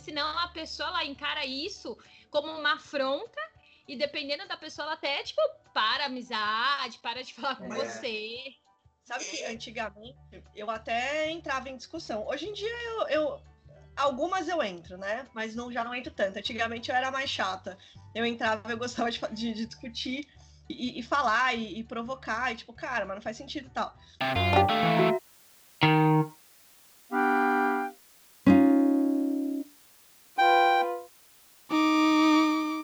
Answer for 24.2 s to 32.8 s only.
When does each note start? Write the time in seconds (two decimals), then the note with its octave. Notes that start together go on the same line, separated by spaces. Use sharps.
24.21 C3
24.36 F#2 F4
24.53 D4 G4
24.69 D#2 A3 F5
24.83 E3
24.97 F#4 E5 A#5
25.83 D#3
27.12 B3 D4 G4 F5 G5
28.46 C#4 D#4 F4
30.38 F4 B4 G5
31.71 D#4 D6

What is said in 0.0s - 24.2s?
senão a pessoa ela encara isso como uma afronta e dependendo da pessoa ela até tipo para a amizade, para de falar com É. você. Sabe que antigamente eu até entrava em discussão. Hoje em dia eu, eu- algumas eu entro, né? Mas não, já não entro tanto. Antigamente eu era mais chata. Eu entrava, eu gostava de, de- de discutir e, e falar e, e provocar, e tipo, cara, mas não faz sentido e tal.